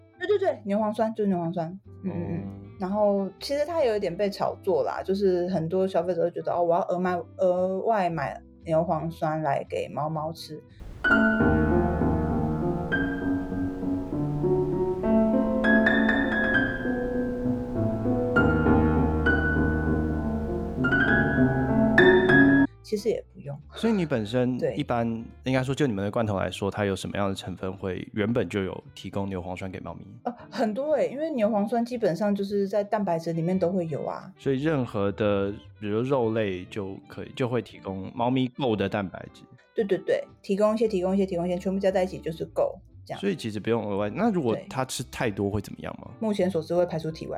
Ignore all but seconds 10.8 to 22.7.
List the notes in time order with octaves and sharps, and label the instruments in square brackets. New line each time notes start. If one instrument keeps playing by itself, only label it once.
[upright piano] F#6
A3 F6
D#2
F3
D#2
D#2
F3
F#2 G6
F#2
F#2
F#2
D3
F#3
F#3
A3
C4
A3 G#6
A6
A3
A6
C4
G#6
G#6
B1 G6
B3
B3
B1
A2
B3
D#2 F6
D#2
D#2
D#2 F#6
D#2
D#2
A3
F3
C3
F6
F#6
G6
D2 G#6
C3
A3
F#3 A6
C#3 G#6